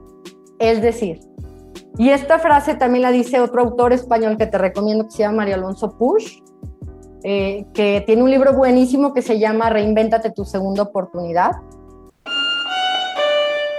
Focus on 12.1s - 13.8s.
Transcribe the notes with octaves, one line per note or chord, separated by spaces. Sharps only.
F6
F#5
D5